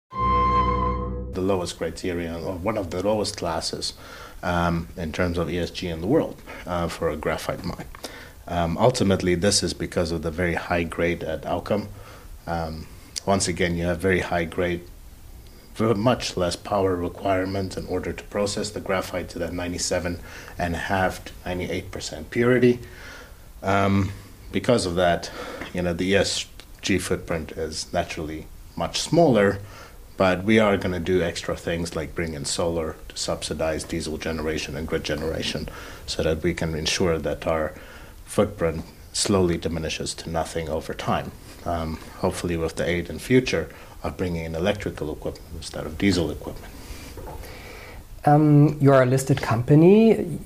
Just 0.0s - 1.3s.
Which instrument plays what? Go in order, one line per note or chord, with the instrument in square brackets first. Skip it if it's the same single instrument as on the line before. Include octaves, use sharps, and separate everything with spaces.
[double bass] B1 G2 [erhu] C6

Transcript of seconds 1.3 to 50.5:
the lowest criteria, or one of the lowest classes um, in terms of ESG in the world uh, for a graphite mine. Um, ultimately, this is because of the very high grade at Aukam. Um, once again, you have very high grade much less power requirement in order to process the graphite to that 97 and a half to 98% purity. Um, because of that, you know, the ESG footprint is naturally much smaller, but we are going to do extra things like bring in solar to subsidize diesel generation and grid generation so that we can ensure that our footprint slowly diminishes to nothing over time. Um, hopefully, with the aid in future of bringing in electrical equipment instead of diesel equipment. Um, you're a listed company.